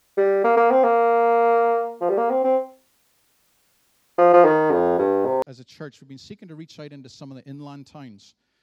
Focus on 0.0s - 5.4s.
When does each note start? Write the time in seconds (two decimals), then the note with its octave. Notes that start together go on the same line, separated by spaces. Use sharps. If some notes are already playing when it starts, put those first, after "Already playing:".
0.17 G3
0.44 A#3
0.57 A#3
0.71 C4
0.83 A#3
2.01 F3
2.09 G3
2.17 A#3
2.31 C4
2.44 C4
4.18 F3
4.33 F3
4.45 D#3
4.71 F2
4.99 G2
5.25 C3